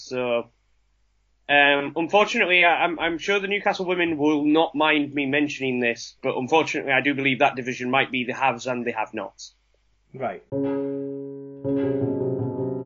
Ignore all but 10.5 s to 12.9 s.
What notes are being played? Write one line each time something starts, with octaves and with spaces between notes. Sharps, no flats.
C#3
C#3
C3
B2
C3
B2
C3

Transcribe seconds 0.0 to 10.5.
So, um, unfortunately, I, I'm I'm sure the Newcastle women will not mind me mentioning this, but unfortunately, I do believe that division might be the haves and the have-nots. right.